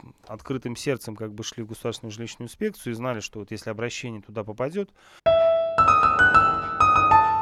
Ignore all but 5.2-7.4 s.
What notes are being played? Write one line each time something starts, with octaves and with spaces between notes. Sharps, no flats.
E5
E6
D#6
E6
F#6
E6
D#6
D#6
A5